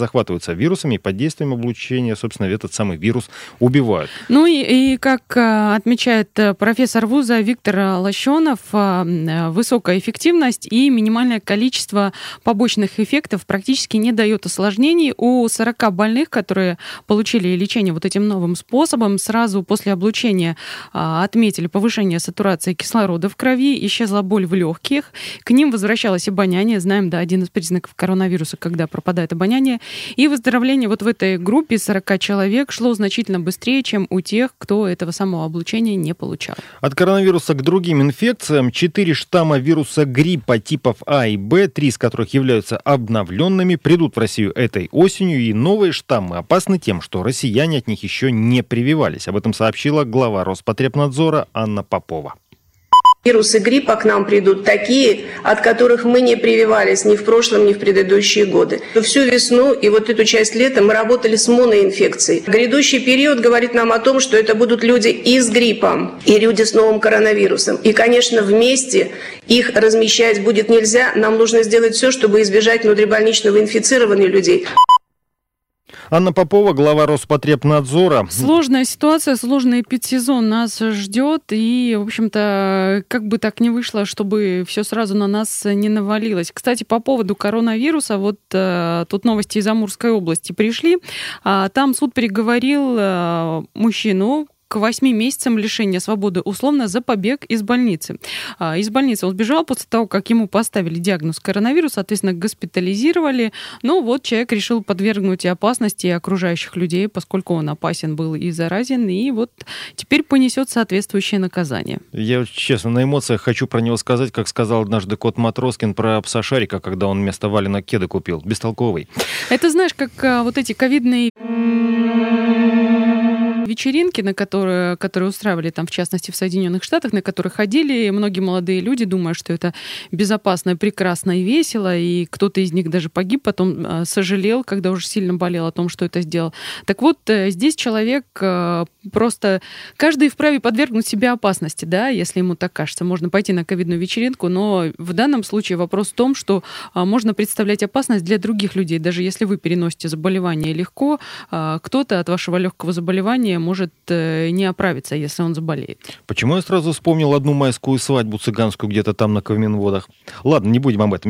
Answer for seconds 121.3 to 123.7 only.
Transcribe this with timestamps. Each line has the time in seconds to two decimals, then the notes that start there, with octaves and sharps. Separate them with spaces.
121.41 A3 A#3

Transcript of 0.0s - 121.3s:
захватываются вирусами и под действием облучения, собственно, этот самый вирус убивают. Ну и, и как э, отмечает э, профессор вуза Виктор Лощенов, высокая эффективность и минимальное количество побочных эффектов практически не дает осложнений. У 40 больных, которые получили лечение вот этим новым способом, сразу после облучения отметили повышение сатурации кислорода в крови, исчезла боль боль в легких, к ним возвращалось обоняние, знаем, да, один из признаков коронавируса, когда пропадает обоняние, и выздоровление вот в этой группе 40 человек шло значительно быстрее, чем у тех, кто этого самого облучения не получал. От коронавируса к другим инфекциям четыре штамма вируса гриппа типов А и Б, три из которых являются обновленными, придут в Россию этой осенью, и новые штаммы опасны тем, что россияне от них еще не прививались. Об этом сообщила глава Роспотребнадзора Анна Попова. Вирусы гриппа к нам придут такие, от которых мы не прививались ни в прошлом, ни в предыдущие годы. Всю весну и вот эту часть лета мы работали с моноинфекцией. Грядущий период говорит нам о том, что это будут люди и с гриппом, и люди с новым коронавирусом. И, конечно, вместе их размещать будет нельзя. Нам нужно сделать все, чтобы избежать внутрибольничного инфицирования людей. Анна Попова, глава Роспотребнадзора. Сложная ситуация, сложный эпидсезон нас ждет. И, в общем-то, как бы так ни вышло, чтобы все сразу на нас не навалилось. Кстати, по поводу коронавируса, вот э, тут новости из Амурской области пришли. А, там суд приговорил э, мужчину, к 8 месяцам лишения свободы условно за побег из больницы. А, из больницы он сбежал после того, как ему поставили диагноз коронавирус, соответственно, госпитализировали. Но вот человек решил подвергнуть опасности окружающих людей, поскольку он опасен был и заразен, и вот теперь понесет соответствующее наказание. Я, честно, на эмоциях хочу про него сказать, как сказал однажды кот Матроскин про пса Шарика, когда он вместо валена кеды купил. Бестолковый. Это знаешь, как а, вот эти ковидные